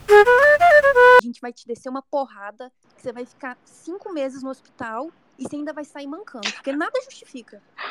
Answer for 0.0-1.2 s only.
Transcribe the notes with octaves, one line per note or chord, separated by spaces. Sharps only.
G#4
B4
C#5
D5
F5
D5
C#5
B4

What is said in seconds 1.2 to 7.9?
gente vai te descer uma porrada, que você vai ficar cinco meses no hospital e você ainda vai sair mancando, porque nada justifica.